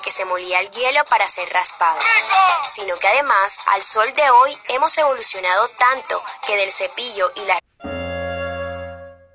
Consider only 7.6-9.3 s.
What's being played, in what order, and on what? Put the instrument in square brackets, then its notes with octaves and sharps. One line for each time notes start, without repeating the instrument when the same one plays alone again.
[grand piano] F2 [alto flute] C#5 [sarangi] F5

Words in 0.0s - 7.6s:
que se molía el hielo para hacer raspado, sino que además, al sol de hoy, hemos evolucionado tanto que del cepillo y la